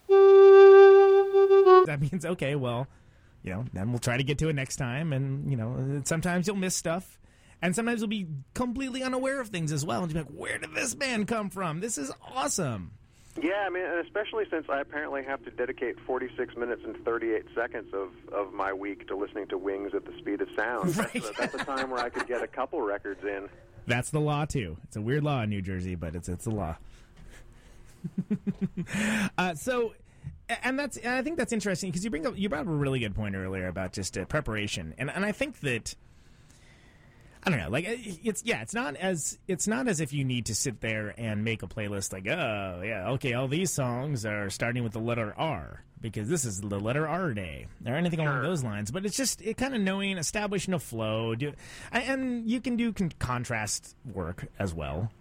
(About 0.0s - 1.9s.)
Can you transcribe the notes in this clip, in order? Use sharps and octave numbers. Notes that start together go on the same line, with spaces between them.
G4
G4
G4
F#4